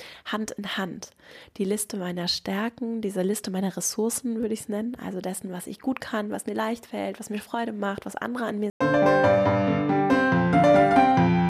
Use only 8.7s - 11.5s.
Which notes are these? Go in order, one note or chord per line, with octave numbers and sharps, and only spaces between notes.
D3 C5
D5
G3 C5
G2 D5
G2
D3
G3
C4 C5
F2
D3 F5
D5
G3 F5
F5
C4 G5
F2